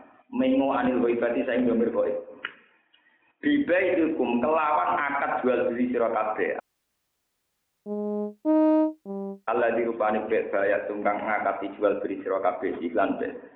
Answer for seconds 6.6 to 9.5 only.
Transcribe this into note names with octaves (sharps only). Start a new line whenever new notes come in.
G#3
D#4
G3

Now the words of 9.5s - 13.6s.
Allah dirupani bet bayar tungkang ngakati jual beli sira kabeh iklan be.